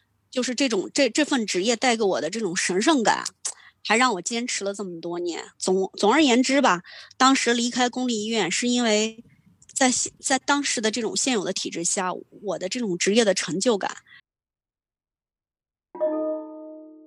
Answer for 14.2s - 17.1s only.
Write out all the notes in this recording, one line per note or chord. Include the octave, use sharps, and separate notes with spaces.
F4
D#5
D#4
A4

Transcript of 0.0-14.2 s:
就是这种这这份职业带给我的这种神圣感，还让我坚持了这么多年。总总而言之吧，当时离开公立医院是因为，在在当时的这种现有的体制下，我的这种职业的成就感，